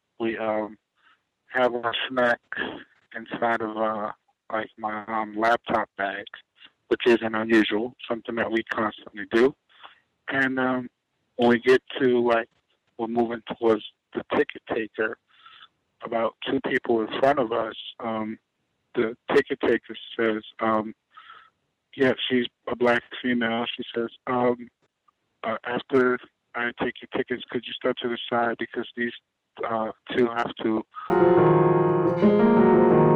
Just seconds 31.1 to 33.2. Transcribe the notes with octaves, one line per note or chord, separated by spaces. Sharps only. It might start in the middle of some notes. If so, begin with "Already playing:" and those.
Already playing: F#3 F4 G#4
F3
D#3
F3
G#3
A#3
F#3
F3
D#3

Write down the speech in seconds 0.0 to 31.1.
We um, have our snack inside of uh, like my um, laptop bag, which isn't unusual, something that we constantly do. And um, when we get to like we're moving towards the ticket taker, about two people in front of us, um, the ticket taker says, um, "Yeah, she's a black female." She says, um, uh, "After I take your tickets, could you step to the side because these uh, two have to